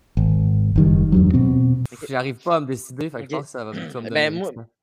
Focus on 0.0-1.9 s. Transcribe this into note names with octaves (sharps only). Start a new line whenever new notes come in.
G#1
F#1 D#3 G3
E2 G2 F#3
B2 C4